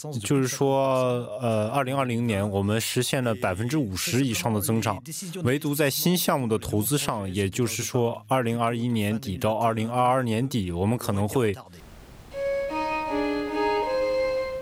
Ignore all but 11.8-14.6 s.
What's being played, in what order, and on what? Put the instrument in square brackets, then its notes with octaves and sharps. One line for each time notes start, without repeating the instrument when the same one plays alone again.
[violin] C#5
D#4 D#5
D4 G#4
D#4 G#4
C5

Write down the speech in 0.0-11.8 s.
就是说，呃，二零二零年我们实现了百分之五十以上的增长，唯独在新项目的投资上，也就是说，二零二一年底到二零二二年底，我们可能会。